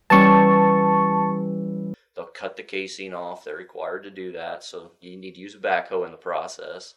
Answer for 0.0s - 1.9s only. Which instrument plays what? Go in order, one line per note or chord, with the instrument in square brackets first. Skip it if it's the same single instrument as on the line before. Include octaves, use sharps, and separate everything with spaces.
[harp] E3 G3 C#4 [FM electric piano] A5 C#6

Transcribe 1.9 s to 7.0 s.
They'll cut the casing off. They're required to do that, so you need to use a backhoe in the process.